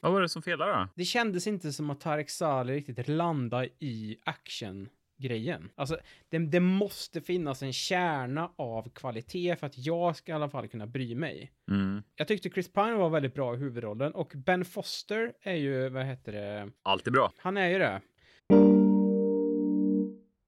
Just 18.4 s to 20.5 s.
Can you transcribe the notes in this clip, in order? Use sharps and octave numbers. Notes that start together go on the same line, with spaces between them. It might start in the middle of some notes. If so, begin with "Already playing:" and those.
G3 A#3 D4 A#4